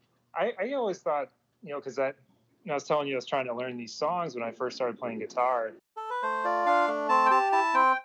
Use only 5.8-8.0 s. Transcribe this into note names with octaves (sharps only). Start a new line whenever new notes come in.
A4
B4
A3 C5
F4 D5
D4 F5
A3
C4 A5
G5
G4 A5
E4 A5
C4 G5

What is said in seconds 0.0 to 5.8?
I, I always thought, you know, because that you know, I was telling you I was trying to learn these songs when I first started playing guitar.